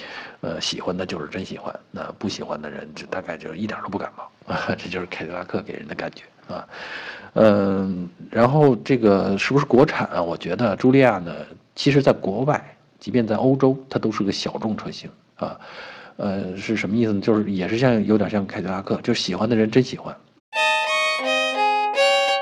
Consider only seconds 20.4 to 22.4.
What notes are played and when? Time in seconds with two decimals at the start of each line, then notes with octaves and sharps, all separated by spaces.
20.53 D#5 A5
20.86 D#5 C#6
21.21 C4 D#5
21.56 G#4
21.95 C#5 G5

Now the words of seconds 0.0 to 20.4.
呃，喜欢的就是真喜欢，那不喜欢的人就大概就一点都不感冒 啊。这就是凯迪拉克给人的感觉啊。嗯，然后这个是不是国产啊？我觉得朱利亚呢，其实在国外，即便在欧洲，它都是个小众车型啊。呃，是什么意思呢？就是也是像有点像凯迪拉克，就喜欢的人真喜欢，